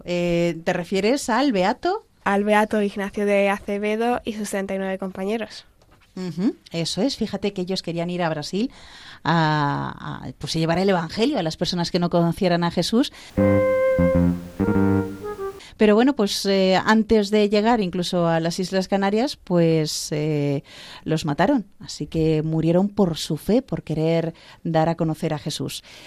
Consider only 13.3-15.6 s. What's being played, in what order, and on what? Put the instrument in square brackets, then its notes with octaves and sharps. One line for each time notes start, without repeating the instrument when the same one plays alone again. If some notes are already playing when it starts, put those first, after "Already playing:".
[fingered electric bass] G2 [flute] C5
[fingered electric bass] F2
F2
[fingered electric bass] G2 [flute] A#4
[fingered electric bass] G#2
G2
[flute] G#4
G4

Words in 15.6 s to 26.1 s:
pero bueno, pues eh, antes de llegar incluso a las Islas Canarias, pues eh, los mataron, así que murieron por su fe, por querer dar a conocer a Jesús.